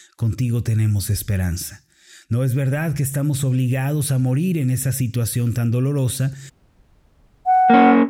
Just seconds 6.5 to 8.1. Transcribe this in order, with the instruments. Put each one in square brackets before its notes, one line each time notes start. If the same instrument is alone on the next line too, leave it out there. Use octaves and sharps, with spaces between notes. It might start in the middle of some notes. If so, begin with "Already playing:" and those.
[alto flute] F#5
[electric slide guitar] A#3 C#4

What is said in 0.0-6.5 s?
contigo tenemos esperanza. No es verdad que estamos obligados a morir en esa situación tan dolorosa,